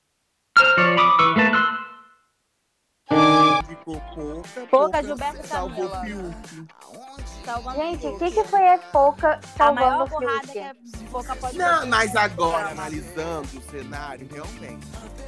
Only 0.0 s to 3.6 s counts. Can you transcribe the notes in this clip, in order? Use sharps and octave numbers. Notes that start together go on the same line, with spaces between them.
C5 A#5 F6
F3 C#5 D5
B5 D6 D#6
E3 B4 C#6 E6
A3 A#3 B4 A5
C6 E6 F#6
D3 D#3 D4 G#5 D6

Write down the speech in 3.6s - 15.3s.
pouca. Pouca, Gilberto salvou Camila. Fiuk. Salvando Gente, o que, que foi a pouca salvando o Fiuk? que a Boca pode Não, mas agora, analisando o cenário, realmente,